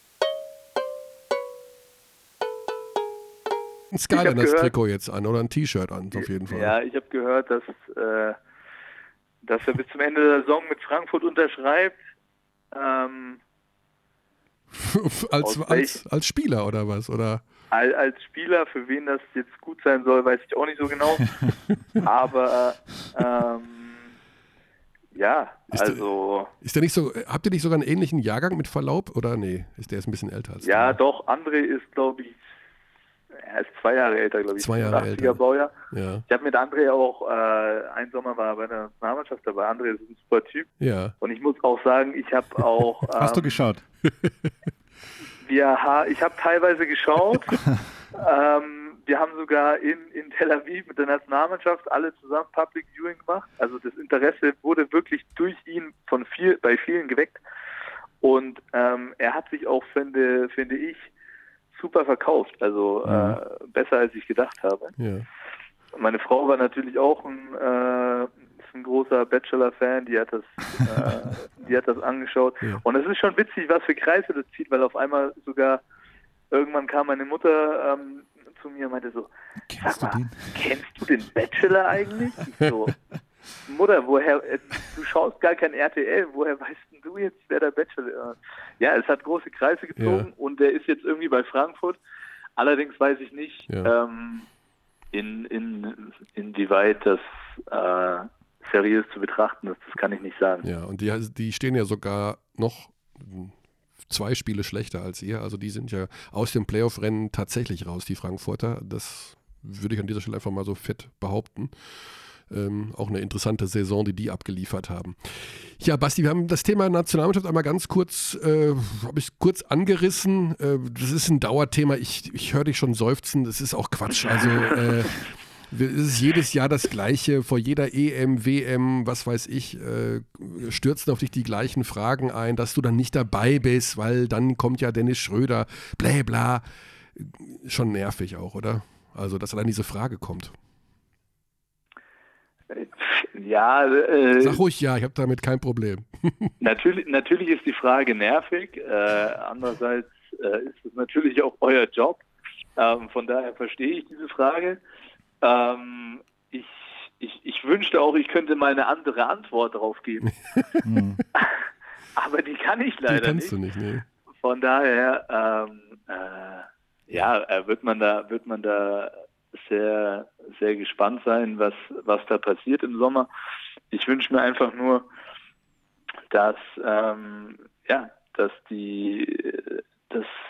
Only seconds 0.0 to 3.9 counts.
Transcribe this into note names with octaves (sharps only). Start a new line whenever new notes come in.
C#5 D#5
C5 D5
B4 C#5
A4 B4
A4 B4
G#4 A#4
A4
G#4 A#4